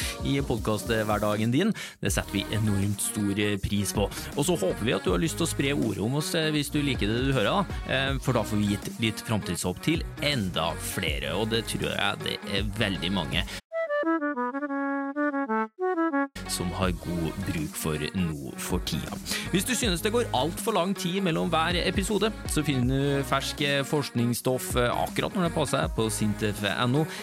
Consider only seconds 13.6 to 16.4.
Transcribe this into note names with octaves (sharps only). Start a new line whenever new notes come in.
E5
D5
E4
D4
B3
C#4
D4
C#4
D4
C#4
A3
F#4
E4
C#4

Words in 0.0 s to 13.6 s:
i podkasthverdagen din. Det setter vi enormt stor pris på. Og så håper vi at du har lyst til å spre ordet om oss eh, hvis du liker det du hører, da. Eh, for da får vi gitt litt framtidshåp til enda flere. Og det tror jeg det er veldig mange